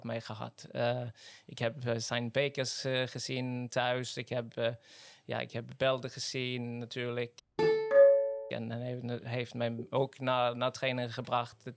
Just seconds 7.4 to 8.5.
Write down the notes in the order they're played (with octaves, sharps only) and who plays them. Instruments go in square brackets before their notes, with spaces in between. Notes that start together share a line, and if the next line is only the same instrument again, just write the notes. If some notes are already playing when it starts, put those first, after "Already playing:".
[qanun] A4
[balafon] C#5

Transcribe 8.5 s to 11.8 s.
En heeft, heeft mij ook naar, naar trainen gebracht.